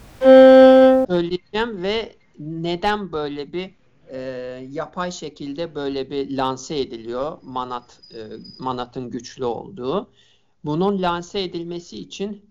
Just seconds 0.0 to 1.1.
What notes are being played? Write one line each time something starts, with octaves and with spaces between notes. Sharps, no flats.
C4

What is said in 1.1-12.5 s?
söyleyeceğim ve neden böyle bir e, yapay şekilde böyle bir lanse ediliyor manat e, manatın güçlü olduğu. Bunun lanse edilmesi için